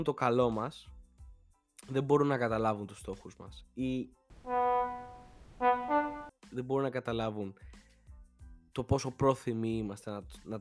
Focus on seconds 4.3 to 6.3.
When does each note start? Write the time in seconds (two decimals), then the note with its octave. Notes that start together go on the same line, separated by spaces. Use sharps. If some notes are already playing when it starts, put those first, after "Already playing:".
4.47 B3
5.62 B3
5.90 D4